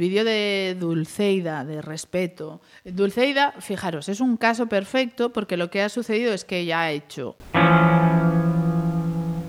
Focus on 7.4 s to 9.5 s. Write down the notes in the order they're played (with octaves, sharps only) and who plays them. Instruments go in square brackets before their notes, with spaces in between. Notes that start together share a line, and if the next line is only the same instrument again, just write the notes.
[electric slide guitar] E3 F3 C#4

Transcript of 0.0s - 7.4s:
vídeo de Dulceida, de respeto. Dulceida, fijaros, es un caso perfecto porque lo que ha sucedido es que ella ha hecho